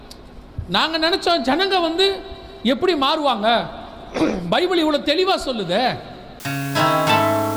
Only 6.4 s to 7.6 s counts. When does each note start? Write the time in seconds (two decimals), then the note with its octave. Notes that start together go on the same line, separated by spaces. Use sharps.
6.45 C#3
6.75 D#3 C4 C#4 D#4 E4
7.07 G#2 A3 E5 A5 B5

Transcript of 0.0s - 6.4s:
நாங்க நினைச்சோம் ஜனங்க வந்து எப்படி மாறுவாங்க? பைபிள் இவ்வளவு தெளிவா சொல்லுதே.